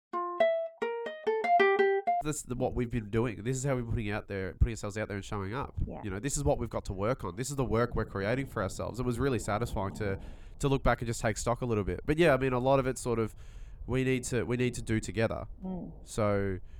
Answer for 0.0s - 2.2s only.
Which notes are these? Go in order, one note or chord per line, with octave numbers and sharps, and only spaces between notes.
F4
E5
A#4
D#5
A4
F5
G4
G4
F5